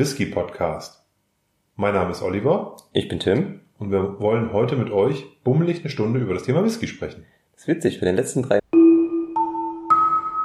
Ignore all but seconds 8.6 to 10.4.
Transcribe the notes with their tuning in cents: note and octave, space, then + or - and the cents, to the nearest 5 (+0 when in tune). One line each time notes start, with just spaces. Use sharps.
E4 +5
A5 +35
D#6 +45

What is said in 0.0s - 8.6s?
Whisky Podcast. Mein Name ist Oliver Ich bin Tim. und wir wollen heute mit euch bummelig eine Stunde über das Thema Whisky sprechen. Das ist witzig, bei den letzten drei